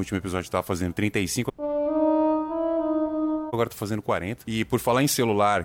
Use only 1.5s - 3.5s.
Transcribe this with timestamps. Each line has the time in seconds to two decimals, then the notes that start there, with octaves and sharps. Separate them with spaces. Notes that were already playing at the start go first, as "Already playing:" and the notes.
1.59 D4
1.89 D#4
2.49 E4
2.78 D#4
3.08 D#4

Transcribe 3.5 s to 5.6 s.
agora tô fazendo 40. E por falar em celular